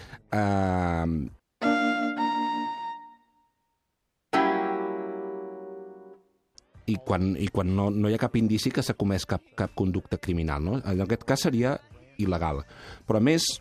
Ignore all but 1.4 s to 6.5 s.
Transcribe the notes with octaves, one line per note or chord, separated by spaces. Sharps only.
A#3 D4 F5
A#5
F#3 G3 A#3 C#4 E4 G4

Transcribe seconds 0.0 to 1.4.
eh,